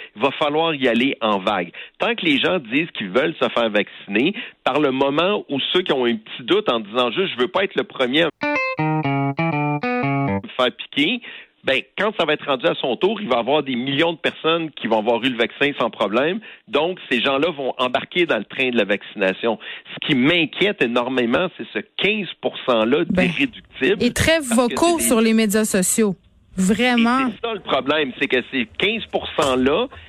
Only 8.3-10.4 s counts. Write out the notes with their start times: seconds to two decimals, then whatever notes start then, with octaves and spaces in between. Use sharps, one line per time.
8.43 D4
8.56 C5
8.79 D#3
9.04 C#3
9.39 E3
9.53 D3
9.83 B3
10.03 C#3
10.28 G2